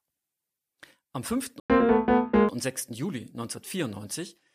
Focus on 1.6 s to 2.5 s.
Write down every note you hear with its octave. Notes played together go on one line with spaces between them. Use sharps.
A#3 C4
A#3
A3 B3
A3 B3
G#3 A#3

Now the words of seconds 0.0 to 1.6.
Am 5.